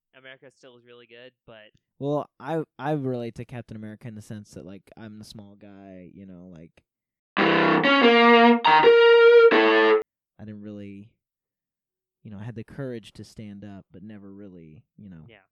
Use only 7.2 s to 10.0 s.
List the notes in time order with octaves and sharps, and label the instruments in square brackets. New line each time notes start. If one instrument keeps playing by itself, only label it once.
[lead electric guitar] G2 E3
C#4
A#3
D#3 A#5
A#4
E4 A4